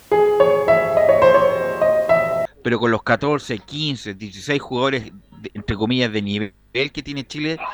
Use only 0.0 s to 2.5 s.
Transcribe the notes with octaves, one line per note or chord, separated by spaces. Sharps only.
G#4
C#5
E5
D#5
C#5
C5
C#5
D#5
E5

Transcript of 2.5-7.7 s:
pero con los 14, 15, 16 jugadores, entre comillas, de nivel que tiene Chile,